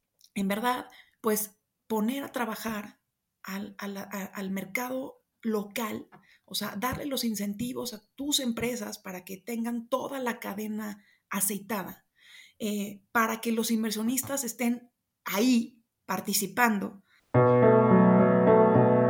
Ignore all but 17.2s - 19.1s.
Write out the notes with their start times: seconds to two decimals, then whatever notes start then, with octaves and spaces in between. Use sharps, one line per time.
17.34 B2
17.62 A3
17.91 F#3
18.19 F#3
18.47 A3
18.75 B2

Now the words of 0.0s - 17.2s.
en verdad, pues poner a trabajar al, mercado local, o sea, darle los incentivos a tus empresas para que tengan toda la cadena aceitada, eh, para que los inversionistas estén ahí participando.